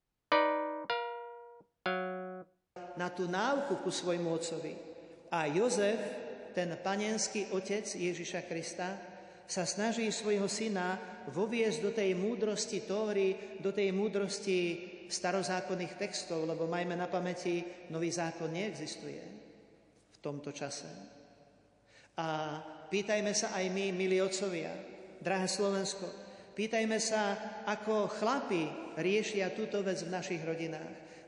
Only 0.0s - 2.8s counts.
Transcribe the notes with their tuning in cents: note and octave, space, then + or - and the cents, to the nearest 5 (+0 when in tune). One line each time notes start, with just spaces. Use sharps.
D#4 +0 B4 +0 D5 +0
A#4 +35 F5 +0
F#3 -5 F5 +0